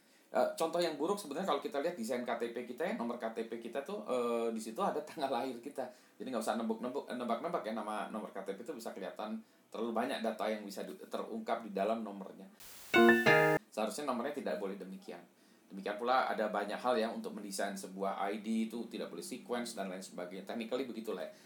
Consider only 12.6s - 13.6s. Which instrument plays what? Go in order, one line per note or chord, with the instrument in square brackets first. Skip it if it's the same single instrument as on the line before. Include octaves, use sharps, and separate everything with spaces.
[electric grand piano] A#3 F4 E7 [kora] F#5
[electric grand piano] A6
[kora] D#3 G#4 F5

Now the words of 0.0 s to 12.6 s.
Uh, contoh yang buruk sebenarnya kalau kita lihat desain KTP kita ya nomor KTP kita tuh uh, di situ ada tanggal lahir kita. Jadi nggak usah nebuk-nebuk nebak-nebak ya nama nomor KTP itu bisa kelihatan terlalu banyak data yang bisa terungkap di dalam nomornya.